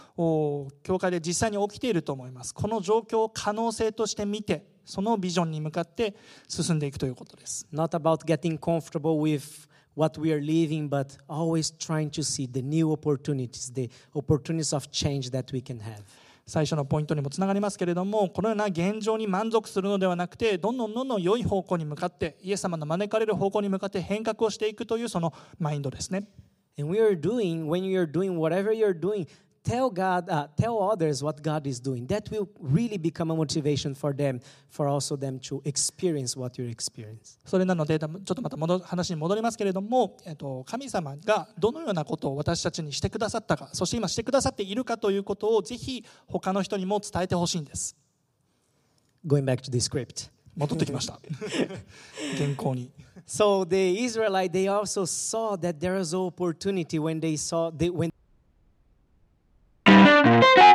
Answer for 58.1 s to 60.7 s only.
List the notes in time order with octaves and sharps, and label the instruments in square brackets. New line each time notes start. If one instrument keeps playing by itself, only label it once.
[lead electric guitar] G3 D#4
D4
A#2
C5
F#4 G#5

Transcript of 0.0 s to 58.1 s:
お教会で実際に起きていると思いますこの状況を可能性として見てそのビジョンに向かって 進んでいくということです Not about getting comfortable with what we are living, but always trying to see the new opportunities, the opportunities of change that we can have. 最初のポイントにもつながりますけれどもこのような現状に満足するのではなくてどんどんどんどん良い方向に向かってイエス様の招かれる方向に向かって変革をしていくというそのマインドですね And we are doing, when you are doing whatever you're doing, tell God, uh, tell others what God is doing. That will really become a motivation for them, for also them to experience what you experience. それなのでちょっとまた戻話に戻りますけれども、えっと、神様がどのようなことを私たちにしてくださったかそして今してくださっているかということをぜひ他の人にも伝えてほしいんです Going back to the script. 戻ってきました原稿に So the Israelite, they also saw that there was opportunity when they saw, they, when